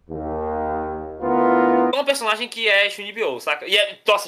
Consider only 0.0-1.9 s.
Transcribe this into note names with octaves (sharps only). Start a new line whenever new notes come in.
D#2
D2 B3 E4 F4 A#4